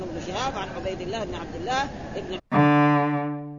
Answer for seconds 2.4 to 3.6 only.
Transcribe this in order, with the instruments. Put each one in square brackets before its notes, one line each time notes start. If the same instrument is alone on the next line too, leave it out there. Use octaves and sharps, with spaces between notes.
[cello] D3